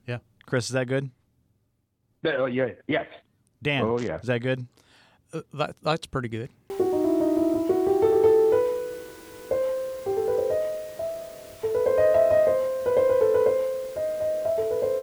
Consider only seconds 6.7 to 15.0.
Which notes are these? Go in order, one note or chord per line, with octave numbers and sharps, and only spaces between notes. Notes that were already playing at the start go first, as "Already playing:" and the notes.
Already playing: G4
F#4
D#4
E4
D#4
E4
E4
F#4
G4
A4
G4
A4
B4
C5
G4
A4
B4
C5
D#5
E5
A4
B4
C5
D#5
E5
D#5
C5
B4
C5
B4
A4
B4
C5
D#5
D#5
E5
A4
B4
C5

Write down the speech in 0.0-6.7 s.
Yeah. Chris, is that good? Oh yeah. Yes. Dan, Oh, yeah. is that good? Uh, that, that's pretty good.